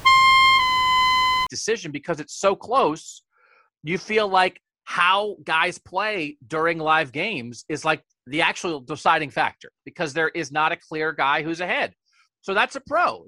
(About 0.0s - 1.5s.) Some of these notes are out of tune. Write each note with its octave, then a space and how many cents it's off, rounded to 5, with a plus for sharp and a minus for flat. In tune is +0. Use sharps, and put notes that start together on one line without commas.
C6 +20
C6 -45